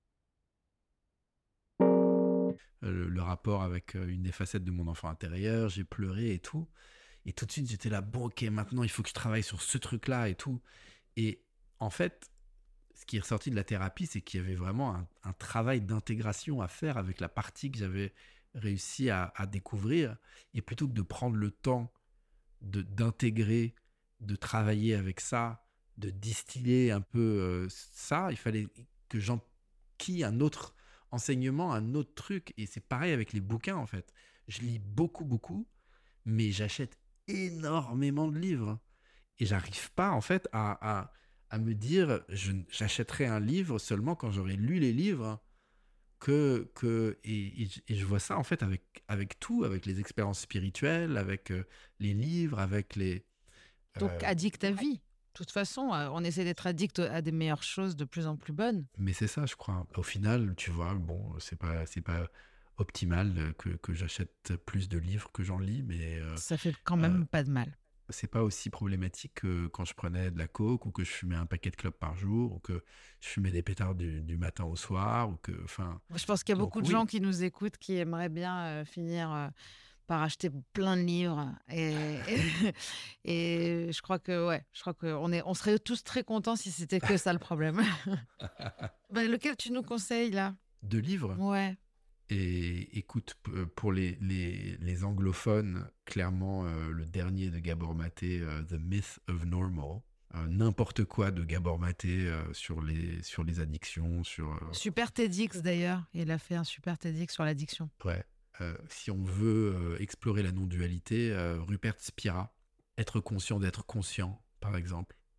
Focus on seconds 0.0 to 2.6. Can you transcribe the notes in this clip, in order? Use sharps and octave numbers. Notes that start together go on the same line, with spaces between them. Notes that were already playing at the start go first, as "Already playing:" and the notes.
F#3 C4 G#4 A#4 D5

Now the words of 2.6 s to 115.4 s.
euh, le, rapport avec euh, une des facettes de mon enfant intérieur. J'ai pleuré et tout. Et tout de suite, j'étais là, bon, ok, maintenant, il faut que je travaille sur ce truc-là et tout. Et en fait, ce qui est ressorti de la thérapie, c'est qu'il y avait vraiment un, travail d'intégration à faire avec la partie que j'avais réussi à, découvrir. Et plutôt que de prendre le temps d'intégrer, de travailler avec ça, de distiller un peu euh, ça, il fallait que j'enquille un autre enseignement, un autre truc. Et c'est pareil avec les bouquins, en fait. Je lis beaucoup, beaucoup, mais j'achète énormément de livres. Et j'arrive pas, en fait, à, à, à me dire, j'achèterai un livre seulement quand j'aurai lu les livres. Que, que, et, et je- et je vois ça, en fait, avec, avec tout, avec les expériences spirituelles, avec euh, les livres, avec les. Donc, euh, addict à vie. De toute façon, euh, on essaie d'être addict à des meilleures choses de plus en plus bonnes. Mais c'est ça, je crois. Au final, tu vois, bon, c'est pas, c'est pas optimal que, que j'achète plus de livres que j'en lis, mais euh, Ça fait quand même pas de mal. C'est pas aussi problématique que quand je prenais de la coke ou que je fumais un paquet de clopes par jour ou que je fumais des pétards du, du matin au soir ou que, enfin, Je pense qu'il y a Donc, beaucoup de oui. gens qui nous écoutent qui aimeraient bien euh, finir euh, par acheter plein de livres. Et, et, je crois que, ouais, je crois qu'on est, on serait tous très contents si c'était que ça le problème. Ben, lequel tu nous conseilles là? De livres? Ouais. Et écoute, euh, pour les, les, les anglophones, clairement, euh, le dernier de Gabor Maté, euh, The Myth of Normal, euh, n'importe quoi de Gabor Maté sur, les, sur les addictions, sur... Super TEDx d'ailleurs. Il a fait un super TEDx sur l'addiction. Ouais. Si on veut explorer la non-dualité, Rupert Spira, être conscient d'être conscient, par exemple.